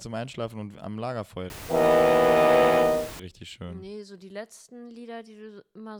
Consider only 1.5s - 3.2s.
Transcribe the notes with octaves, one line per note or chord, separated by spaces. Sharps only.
D#2 E3 B3 A#4 D#5